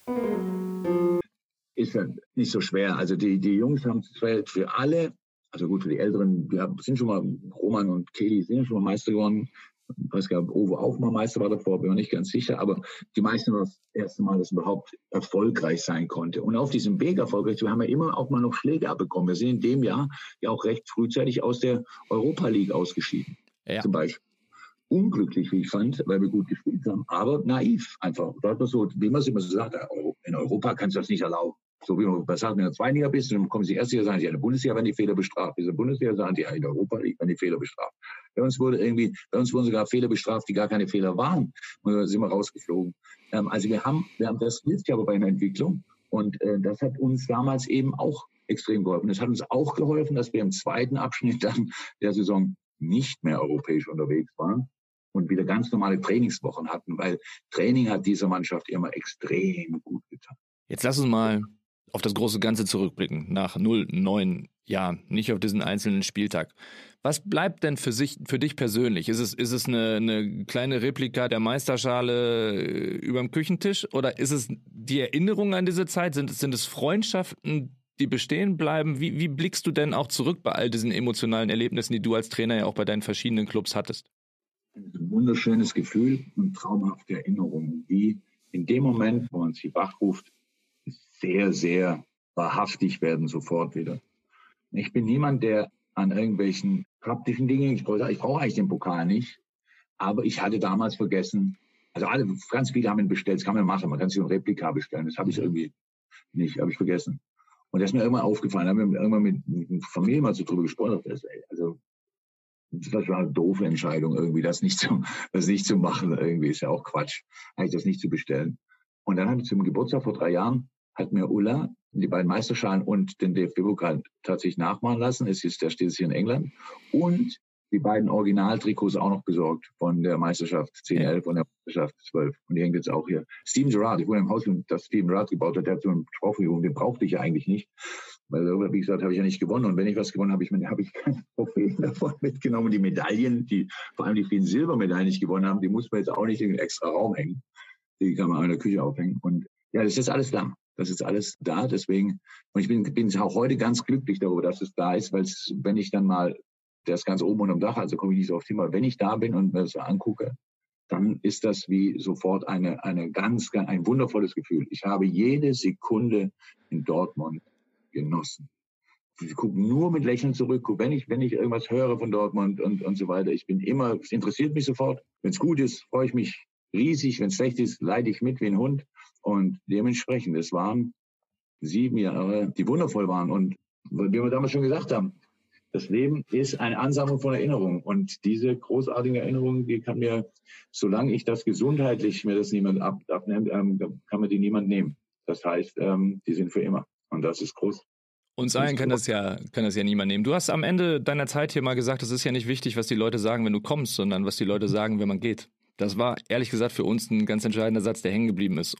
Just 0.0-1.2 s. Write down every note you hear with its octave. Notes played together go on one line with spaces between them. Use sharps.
B3
A#3
G#3
F#3
F3